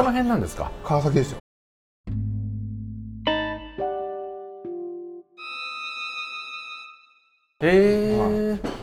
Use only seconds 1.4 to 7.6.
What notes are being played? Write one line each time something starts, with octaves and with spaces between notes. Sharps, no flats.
G#1 A3
D#4 A5 B5
G4 D5 F#5
F4
D#6 E6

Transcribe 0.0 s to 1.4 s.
この辺なんですか？川崎ですよ。